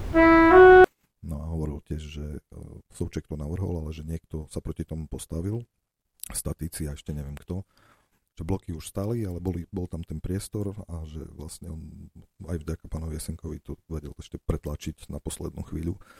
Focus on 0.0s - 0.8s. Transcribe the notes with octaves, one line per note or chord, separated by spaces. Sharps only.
E4
F#4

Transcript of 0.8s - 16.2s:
No a hovoril tiež, že e, Sovček to navrhol, ale že niekto sa proti tomu postavil, statíci a ešte neviem kto, že bloky už stali, ale boli, bol tam ten priestor a že vlastne on aj vďaka pánovi Jesenkovi to vedel ešte pretlačiť na poslednú chvíľu,